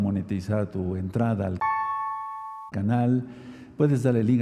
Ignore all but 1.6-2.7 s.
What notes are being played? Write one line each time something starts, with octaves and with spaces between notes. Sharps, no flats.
A5 C#6